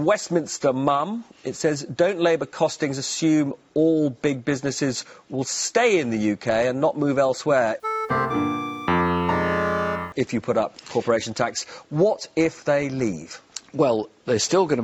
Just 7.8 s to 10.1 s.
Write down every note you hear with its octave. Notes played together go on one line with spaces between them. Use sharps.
A4
C2 A3 C4 G4 C5
G2 A#2 D3 D6
F2
B1 G#3 D5 A#5